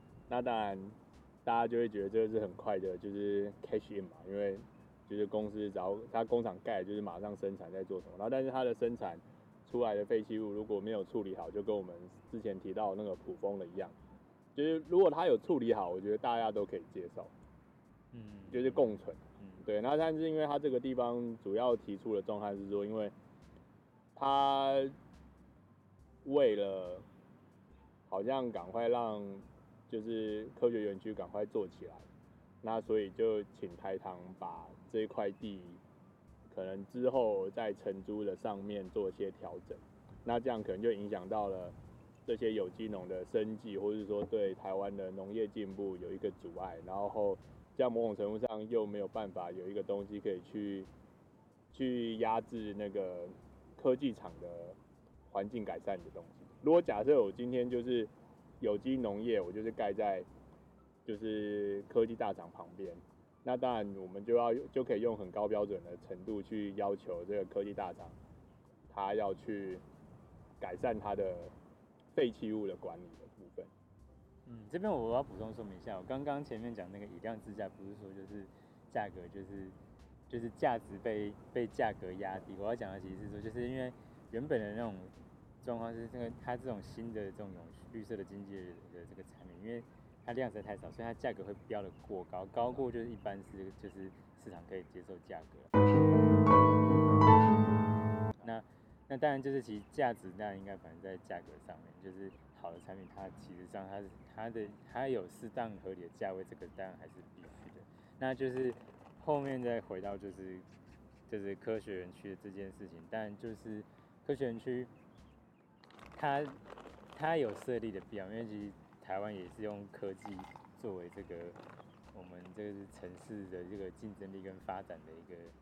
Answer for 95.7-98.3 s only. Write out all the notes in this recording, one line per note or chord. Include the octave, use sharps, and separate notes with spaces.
G#2 B4 B5
D#3
A3
G#2
C#6
G#2 B4 B5
A3
D#3
G#2
B5
A2 A4 A5
G#3
G#3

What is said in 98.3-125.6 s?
那那当然就是其实价值当然应该反映在价格上面，就是好的产品它其实上它是它的它有适当合理的价位，这个当然还是必须的。那就是后面再回到就是就是科学园区的这件事情，但就是科学园区它它有设立的必要，因为其实台湾也是用科技作为这个。我们这个是城市的这个竞争力跟发展的一个